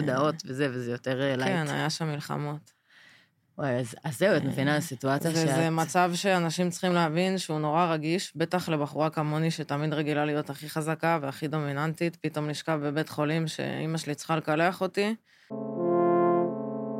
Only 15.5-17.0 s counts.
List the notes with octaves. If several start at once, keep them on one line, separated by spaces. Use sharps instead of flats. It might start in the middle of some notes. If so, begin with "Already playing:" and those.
Already playing: C#3 A3 C4
F3 F4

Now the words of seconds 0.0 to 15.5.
הודעות וזה, וזה יותר אה, לייט. כן, היה שם מלחמות. וואי, אז, אז זהו, את מבינה, סיטואציה שאת... וזה מצב שאנשים צריכים להבין שהוא נורא רגיש, בטח לבחורה כמוני שתמיד רגילה להיות הכי חזקה והכי דומיננטית, פתאום לשכב בבית חולים שאימא שלי צריכה לקלח אותי.